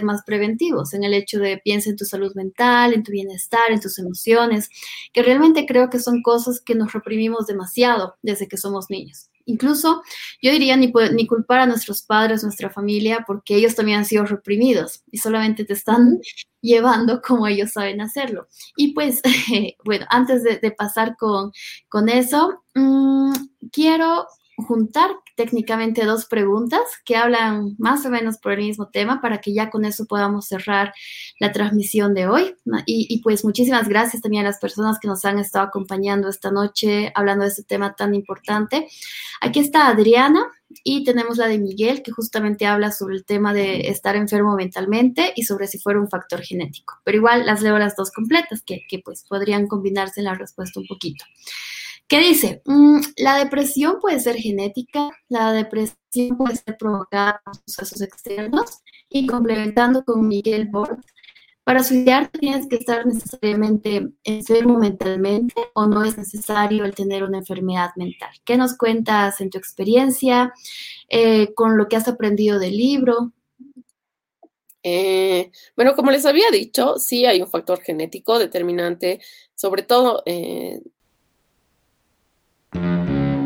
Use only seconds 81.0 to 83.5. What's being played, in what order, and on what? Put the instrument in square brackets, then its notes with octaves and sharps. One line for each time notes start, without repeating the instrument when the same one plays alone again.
[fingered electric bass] F2
C#2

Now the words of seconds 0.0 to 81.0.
más preventivos, en el hecho de piensa en tu salud mental, en tu bienestar, en tus emociones, que realmente creo que son cosas que nos reprimimos demasiado desde que somos niños. Incluso yo diría ni, ni culpar a nuestros padres, nuestra familia, porque ellos también han sido reprimidos y solamente te están llevando como ellos saben hacerlo. Y pues, bueno, antes de, pasar con, con eso, mm, quiero juntar técnicamente dos preguntas que hablan más o menos por el mismo tema para que ya con eso podamos cerrar la transmisión de hoy. Y, pues muchísimas gracias también a las personas que nos han estado acompañando esta noche hablando de este tema tan importante. Aquí está Adriana y tenemos la de Miguel que justamente habla sobre el tema de estar enfermo mentalmente y sobre si fuera un factor genético. Pero igual las leo las dos completas que, que pues podrían combinarse en la respuesta un poquito. ¿Qué dice? Mm, la depresión puede ser genética, la depresión puede ser provocada por sucesos externos y complementando con Miguel Bort, para suicidarte tienes que estar necesariamente enfermo mentalmente o no es necesario el tener una enfermedad mental. ¿Qué nos cuentas en tu experiencia, eh, con lo que has aprendido del libro? Eh, bueno, como les había dicho, sí hay un factor genético determinante, sobre todo eh,